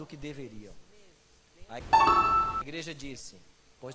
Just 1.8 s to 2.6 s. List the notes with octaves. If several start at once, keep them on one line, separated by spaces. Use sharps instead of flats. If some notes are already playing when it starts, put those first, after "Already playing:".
A5
C#6
E6